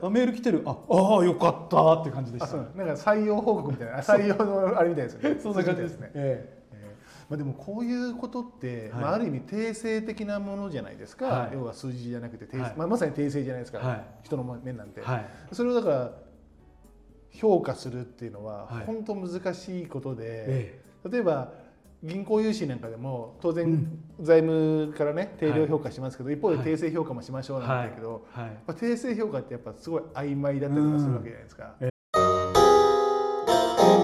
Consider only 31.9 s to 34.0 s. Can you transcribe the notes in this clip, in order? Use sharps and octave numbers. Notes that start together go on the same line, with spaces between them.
F#2 D#5
C4 F4 G4 G#4 B4
A#3 E4 F4 C5
F3 G3 G#3 A#3 C4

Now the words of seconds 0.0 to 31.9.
あメール来てる。ああよかったって感じでした。なんか採用報告みたいな。採用のあれみたいですよね。そんな感じですね、ええ。まあ、でもこういうことって、はい、まあ、ある意味定性的なものじゃないですか、はい、要は数字じゃなくて、はい、まあ、まさに定性じゃないですか、人の面なんて、それをだから評価するっていうのは本当難しいことで、例えば銀行融資なんかでも当然財務からね定量評価しますけど、一方で定性評価もしましょうなんだけど、まあ、定性評価ってやっぱすごい曖昧だったりとかするわけじゃないですか。